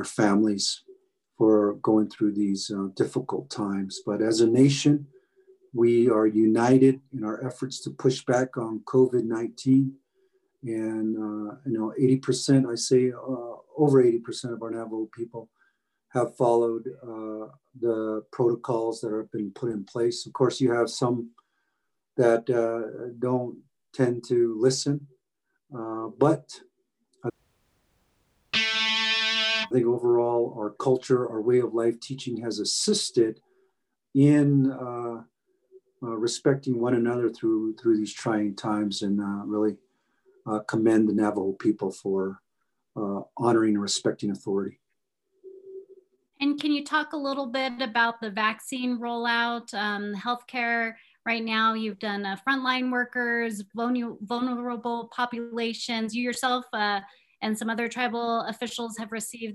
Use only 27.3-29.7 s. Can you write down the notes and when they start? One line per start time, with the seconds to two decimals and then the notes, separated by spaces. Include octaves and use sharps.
28.55 A3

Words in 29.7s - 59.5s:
think overall our culture, our way of life teaching has assisted in uh, uh, respecting one another through through these trying times, and uh, really commend the Navajo people for honoring and respecting authority. And can you talk a little bit about the vaccine rollout, um, healthcare? Right now, you've done uh, frontline workers, vulnerable populations. You yourself uh, and some other tribal officials have received